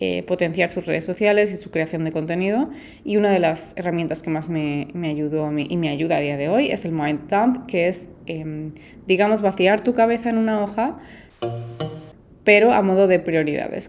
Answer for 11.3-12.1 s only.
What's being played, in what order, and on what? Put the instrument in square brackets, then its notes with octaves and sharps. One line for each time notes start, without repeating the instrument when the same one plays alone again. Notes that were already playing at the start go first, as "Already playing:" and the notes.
[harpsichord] A#2
D#3